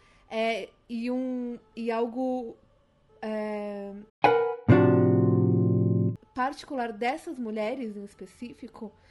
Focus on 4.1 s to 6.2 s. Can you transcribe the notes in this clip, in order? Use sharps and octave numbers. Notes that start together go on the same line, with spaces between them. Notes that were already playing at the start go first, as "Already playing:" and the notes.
A#4 B4 F#5 G#5
A2 C3 F3 D4 F#4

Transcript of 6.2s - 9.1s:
particular dessas mulheres em específico